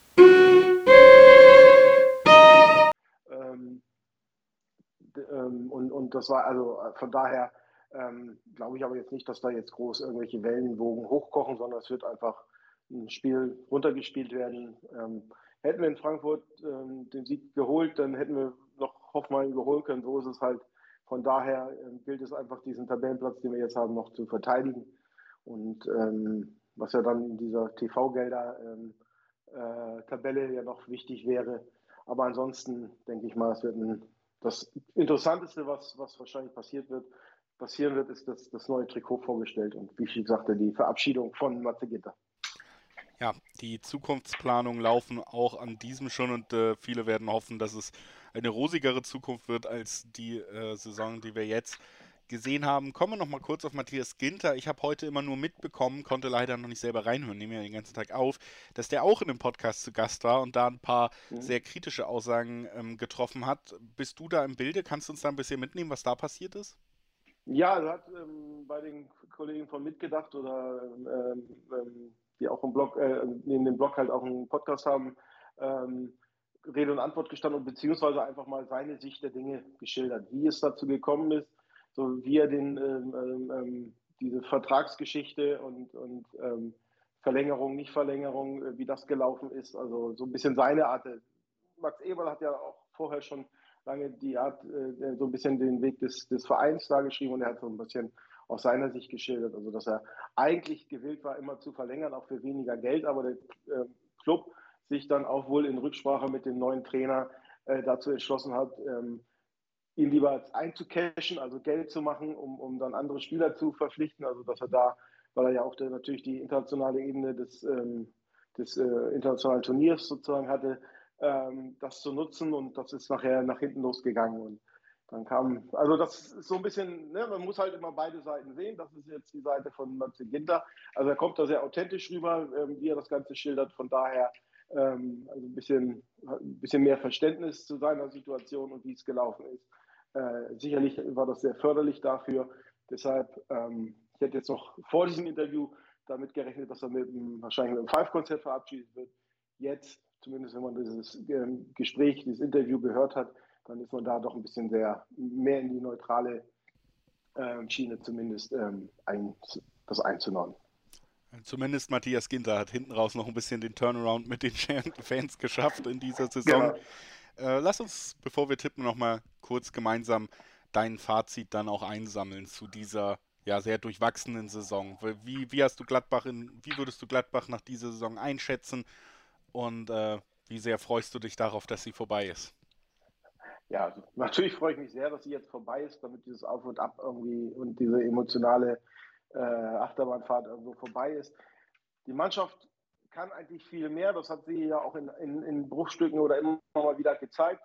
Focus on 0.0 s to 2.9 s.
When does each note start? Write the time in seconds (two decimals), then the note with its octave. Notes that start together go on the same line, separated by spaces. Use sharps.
0.18 F#4
0.87 C5 C#5
2.27 D#5 A#5